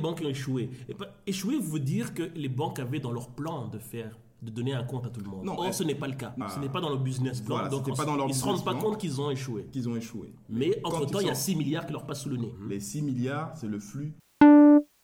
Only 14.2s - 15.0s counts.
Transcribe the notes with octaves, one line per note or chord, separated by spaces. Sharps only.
D4